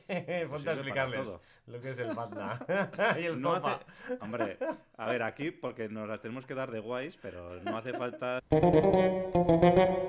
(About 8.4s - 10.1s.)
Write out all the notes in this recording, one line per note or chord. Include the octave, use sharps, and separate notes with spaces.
D#3
F3
D#3
G3
F#3
F3
E3
F3
F#3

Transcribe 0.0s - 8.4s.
Ponte a explicarles lo que es el Batna y el no hace, hombre, a ver, aquí porque nos las tenemos que dar de guays, pero no hace falta